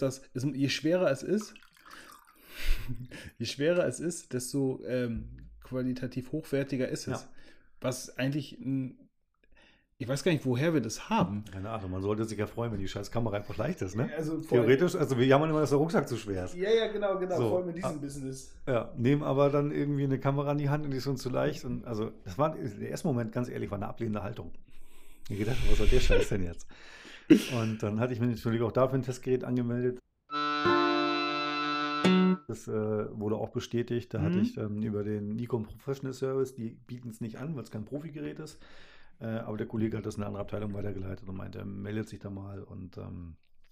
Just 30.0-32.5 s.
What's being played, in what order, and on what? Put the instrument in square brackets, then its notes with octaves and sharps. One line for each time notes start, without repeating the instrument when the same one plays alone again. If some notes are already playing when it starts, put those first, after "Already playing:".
[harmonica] D3 E6
[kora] D4 F4
[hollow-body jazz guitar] F#3